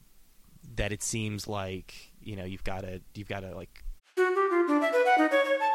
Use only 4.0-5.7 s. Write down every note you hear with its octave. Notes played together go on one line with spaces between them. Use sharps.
F#4
G4
F4
D4
E5
B4
F#5
D#4
C#5
C#5
A5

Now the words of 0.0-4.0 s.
that it seems like you know you've got to you've got to like